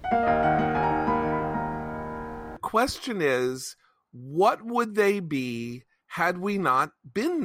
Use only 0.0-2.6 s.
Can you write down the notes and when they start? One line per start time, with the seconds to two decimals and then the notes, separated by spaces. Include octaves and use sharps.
0.04 F#5
0.11 A#3 F5
0.23 D#5
0.26 D#2 F5
0.43 D#3 F#5
0.59 A#3 F#5
0.75 D#2 G#5
0.83 A#5
0.91 D#3
1.07 A#3 B5
1.22 D#3
1.31 B5
1.39 D#2
1.54 A#3 A#5